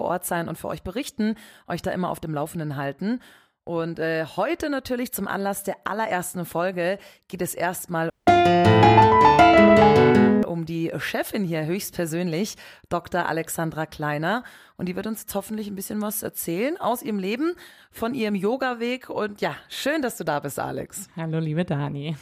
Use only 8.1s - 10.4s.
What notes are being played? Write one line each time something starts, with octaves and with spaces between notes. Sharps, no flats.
F4 F5
F3
A2
F4 G#5
A3 A5
B5
D3 A5
E4 F5
G#3 E5
E5
D3
G#5
B2
G#3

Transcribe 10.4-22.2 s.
um die Chefin hier höchstpersönlich, Dr. Alexandra Kleiner. Und die wird uns jetzt hoffentlich ein bisschen was erzählen aus ihrem Leben, von ihrem Yoga-Weg. Und ja, schön, dass du da bist, Alex. Hallo, liebe Dani.